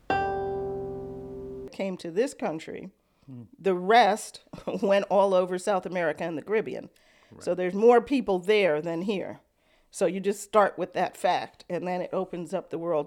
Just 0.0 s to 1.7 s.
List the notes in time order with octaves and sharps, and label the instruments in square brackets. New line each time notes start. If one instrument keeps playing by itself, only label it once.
[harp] F1 C2 B3 [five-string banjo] G4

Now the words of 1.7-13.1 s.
came to this country. Mm. The rest went all over South America and the Caribbean. Right. So there's more people there than here. So you just start with that fact, and then it opens up the world